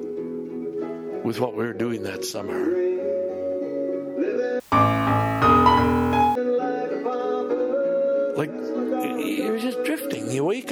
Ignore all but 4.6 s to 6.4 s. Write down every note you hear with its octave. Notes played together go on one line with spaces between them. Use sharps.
A1 D6
A1
E1 D#6
B5
E1
G#5